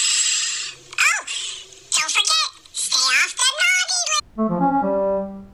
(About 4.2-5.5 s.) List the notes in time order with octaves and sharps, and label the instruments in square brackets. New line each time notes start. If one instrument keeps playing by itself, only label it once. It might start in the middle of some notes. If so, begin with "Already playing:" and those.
[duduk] A3
F3
C#4
C#4
G3